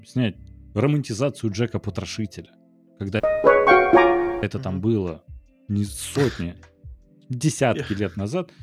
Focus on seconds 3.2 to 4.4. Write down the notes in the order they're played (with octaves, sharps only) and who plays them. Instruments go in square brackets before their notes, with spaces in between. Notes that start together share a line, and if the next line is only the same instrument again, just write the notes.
[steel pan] D#5
G#4 B4 C#5
F#4 C#5 F5 G5 C#6
F4 F#4 C#5 G#5 A#5 D6